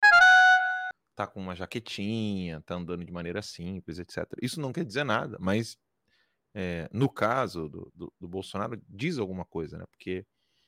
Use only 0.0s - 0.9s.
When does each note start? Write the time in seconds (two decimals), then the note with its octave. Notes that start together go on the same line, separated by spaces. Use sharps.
0.03 G#5
0.12 F5
0.21 F#5